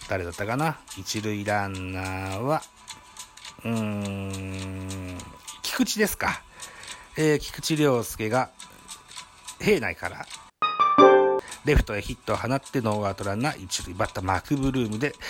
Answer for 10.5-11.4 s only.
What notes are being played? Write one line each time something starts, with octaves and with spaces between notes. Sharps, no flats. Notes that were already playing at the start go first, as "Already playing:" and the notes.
D#6
D6
D4 G4 C5 D6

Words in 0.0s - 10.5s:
誰だったかな？一塁ランナーは、うーん、菊池ですか。えー、菊池涼介が、平内から